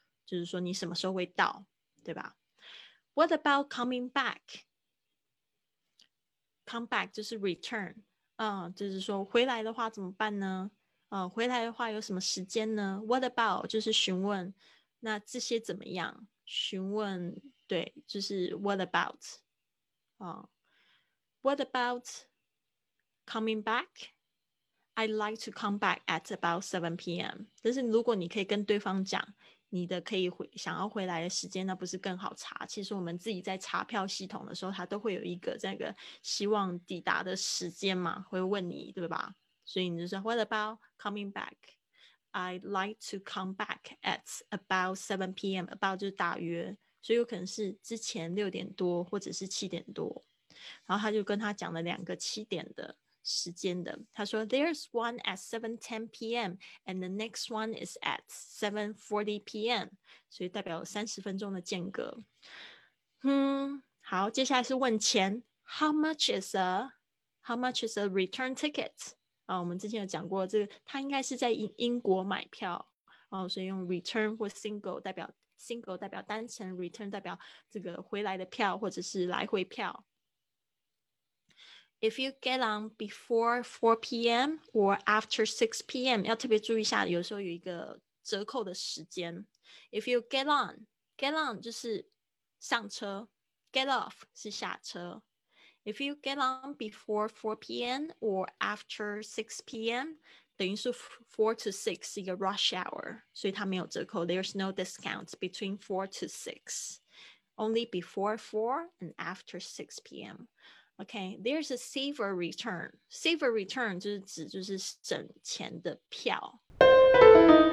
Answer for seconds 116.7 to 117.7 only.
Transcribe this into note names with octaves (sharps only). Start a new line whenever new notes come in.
C5
B4
A4
E4
D#4